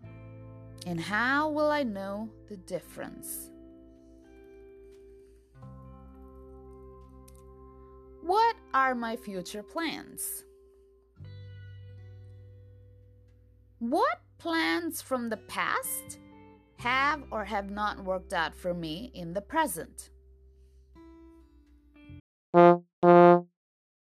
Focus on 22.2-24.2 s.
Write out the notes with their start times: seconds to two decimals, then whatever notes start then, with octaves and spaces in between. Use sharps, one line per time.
22.55 F3
23.03 F3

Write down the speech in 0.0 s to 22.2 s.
And how will I know the difference? What are my future plans? What plans from the past have or have not worked out for me in the present?